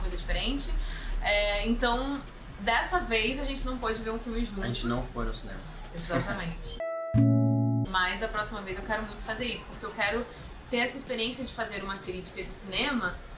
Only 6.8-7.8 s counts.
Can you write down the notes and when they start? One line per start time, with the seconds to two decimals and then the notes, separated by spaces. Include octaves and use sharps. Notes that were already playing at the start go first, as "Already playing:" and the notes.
Already playing: E5
7.14 A#2 A3 C#4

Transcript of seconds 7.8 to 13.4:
Mas da próxima vez eu quero muito fazer isso, porque eu quero ter essa experiência de fazer uma crítica de cinema